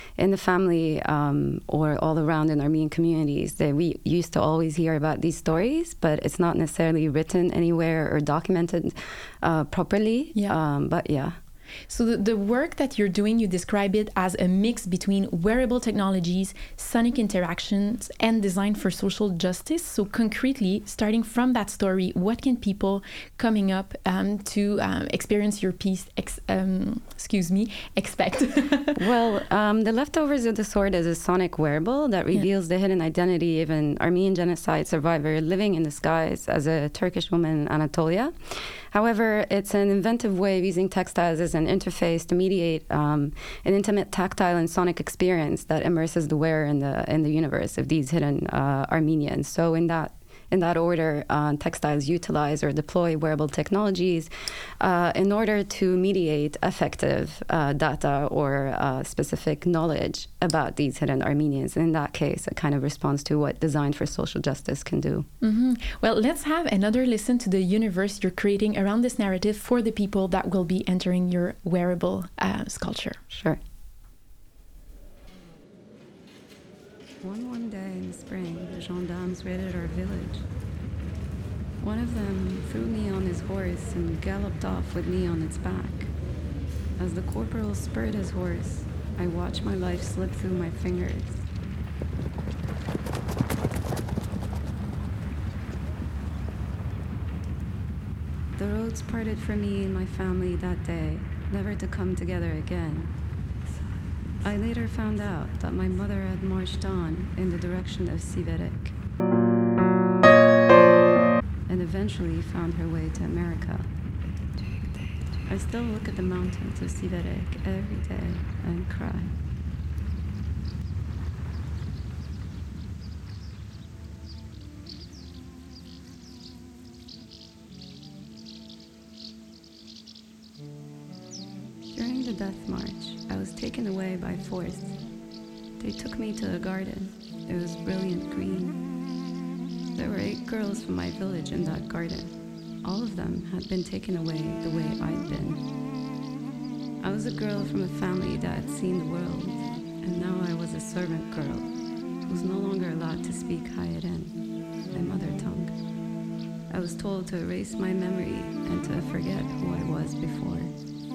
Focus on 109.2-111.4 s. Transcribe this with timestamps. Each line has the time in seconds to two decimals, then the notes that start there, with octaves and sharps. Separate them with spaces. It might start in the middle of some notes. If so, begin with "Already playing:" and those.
Already playing: A#2 F#3 D5
109.32 A#2
109.78 F#3
110.23 A#2 C#5 D#5
110.69 F3 C5 D5
111.16 A#2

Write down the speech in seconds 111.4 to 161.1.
and eventually found her way to America. I still look at the mountains of Siverek every day and cry. During the death march, I was taken away by force. They took me to a garden. It was brilliant green. There were eight girls from my village in that garden. All of them had been taken away the way I'd been. I was a girl from a family that had seen the world, and now I was a servant girl who was no longer allowed to speak Hayeran, my mother tongue. I was told to erase my memory and to forget who I was before.